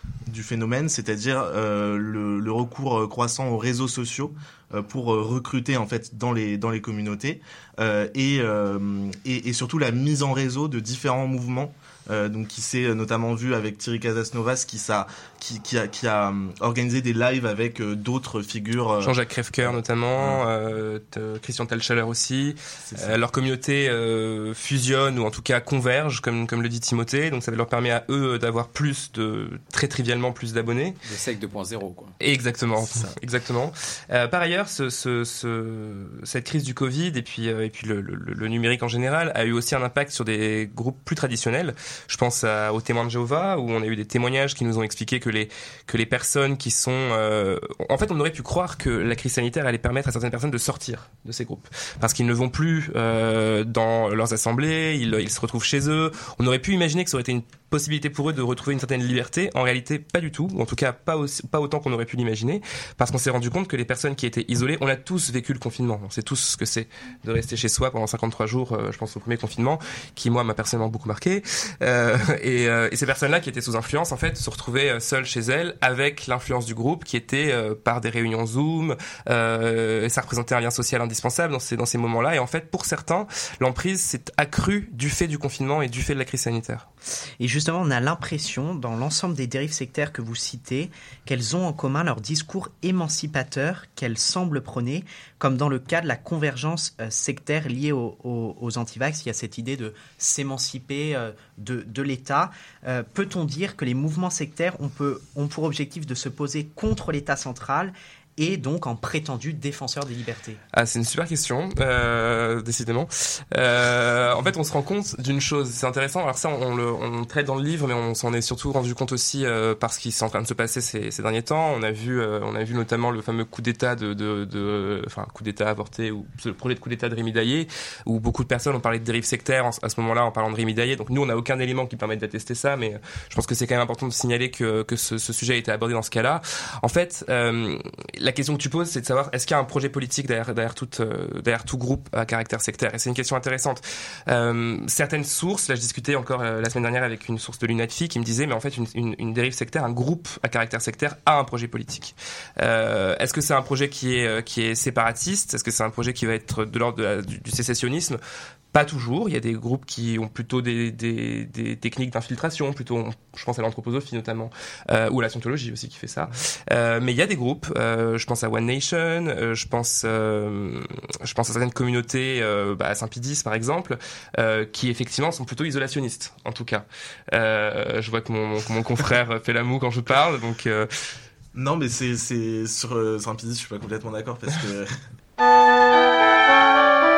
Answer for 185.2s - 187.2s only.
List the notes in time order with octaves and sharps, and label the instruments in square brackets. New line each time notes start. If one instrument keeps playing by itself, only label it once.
[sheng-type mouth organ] B3 [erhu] A5
[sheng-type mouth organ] B3
[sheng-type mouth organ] E4 [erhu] G5
[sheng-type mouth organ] A4
C#4
D5
E4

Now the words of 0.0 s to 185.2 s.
du phénomène, c'est-à-dire euh, le, recours croissant aux réseaux sociaux euh, pour recruter en fait dans les dans les communautés et, et, surtout la mise en réseau de différents mouvements euh, donc qui s'est notamment vu avec Thierry Casasnovas qui, qui, qui, a, qui a euh, organisé des lives avec euh, d'autres figures. Jean-Jacques Crèvecoeur notamment, Christian Talchaler aussi. leur communauté fusionne ou en tout cas converge, comme, comme le dit Timothée. Donc ça leur permet à eux d'avoir plus de, très trivialement plus d'abonnés. Le SEC 2.0 quoi. Exactement, exactement. par ailleurs, ce, ce, cette crise du Covid et puis, et puis le, le, le numérique en général a eu aussi un impact sur des groupes plus traditionnels. Je pense aux témoins de Jéhovah, où on a eu des témoignages qui nous ont expliqué que les, que les personnes qui sont... Euh, en fait, on aurait pu croire que la crise sanitaire allait permettre à certaines personnes de sortir de ces groupes. Parce qu'ils ne vont plus euh, dans leurs assemblées, ils, ils se retrouvent chez eux. On aurait pu imaginer que ça aurait été une possibilité pour eux de retrouver une certaine liberté. En réalité, pas du tout, ou en tout cas pas, aussi, pas autant qu'on aurait pu l'imaginer, parce qu'on s'est rendu compte que les personnes qui étaient isolées, on a tous vécu le confinement. On sait tous ce que c'est de rester chez soi pendant 53 jours, euh, je pense au premier confinement, qui moi m'a personnellement beaucoup marqué. Euh, et, euh, et, ces personnes-là qui étaient sous influence, en fait, se retrouvaient euh, seules chez elles avec l'influence du groupe qui était par des réunions Zoom. et ça représentait un lien social indispensable dans ces, dans ces moments-là. Et en fait, pour certains, l'emprise s'est accrue du fait du confinement et du fait de la crise sanitaire. Justement, on a l'impression, dans l'ensemble des dérives sectaires que vous citez, qu'elles ont en commun leur discours émancipateur qu'elles semblent prôner, comme dans le cas de la convergence euh, sectaire liée aux, antivax. Il y a cette idée de s'émanciper euh, de, l'État. Euh, peut-on dire que les mouvements sectaires ont pour objectif de se poser contre l'État central et donc en prétendu défenseur des libertés Ah, c'est une super question, euh, décidément. Euh, en fait, on se rend compte d'une chose, c'est intéressant. Alors ça, on, le traite dans le livre, mais on s'en est surtout rendu compte aussi euh, parce qu'il s'est en train de se passer ces, ces derniers temps. On a vu, euh, on a vu notamment le fameux coup d'État de, de, de, enfin coup d'État avorté ou le projet de coup d'État de Rémi Daillé, où beaucoup de personnes ont parlé de dérive sectaire à ce moment-là en parlant de Rémi Daillé. Donc nous, on n'a aucun élément qui permette d'attester ça, mais je pense que c'est quand même important de signaler que, que ce, ce, sujet a été abordé dans ce cas-là. En fait, euh, la question que tu poses, c'est de savoir est-ce qu'il y a un projet politique derrière, euh, tout groupe à caractère sectaire? Et c'est une question intéressante. Euh, certaines sources, là je discutais encore euh, la semaine dernière avec une source de l'UNATFI qui me disait, mais en fait une, dérive sectaire, un groupe à caractère sectaire a un projet politique. Est-ce que c'est un projet qui est, séparatiste? Est-ce que c'est un projet qui va être de l'ordre du sécessionnisme? Pas toujours. Il y a des groupes qui ont plutôt des, des, techniques d'infiltration, plutôt, je pense à l'anthroposophie notamment, euh, ou à la scientologie aussi qui fait ça. Euh, mais il y a des groupes. Euh, je pense à One Nation. Euh, je pense, je pense à certaines communautés, bah, à Saint-Pédis par exemple, qui effectivement sont plutôt isolationnistes. En tout cas, je vois que mon, mon confrère fait la moue quand je parle, donc. Non, mais c'est c'est sur euh, Saint-Pédis, je suis pas complètement d'accord parce que